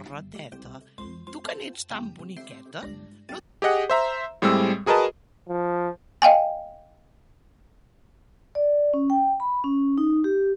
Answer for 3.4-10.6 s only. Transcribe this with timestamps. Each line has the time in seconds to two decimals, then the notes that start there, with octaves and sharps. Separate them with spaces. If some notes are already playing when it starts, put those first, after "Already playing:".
3.62 G4 G#4 D#5 F#5
3.90 C5 E5 A#5
4.42 A2 G3 G#3 C4 E6
4.86 F#4 G#4 A#4 B4 D#5 A5
5.48 F3
6.22 D#5 F5 G5 G#5
8.55 D5
8.94 C#4
9.10 G5
9.40 B5
9.64 C#4
9.98 D#4
10.24 G4